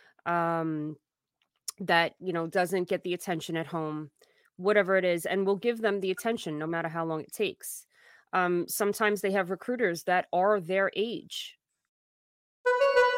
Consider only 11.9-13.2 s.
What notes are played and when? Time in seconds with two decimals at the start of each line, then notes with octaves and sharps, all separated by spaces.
12.66 B4
12.80 C#5
12.96 B4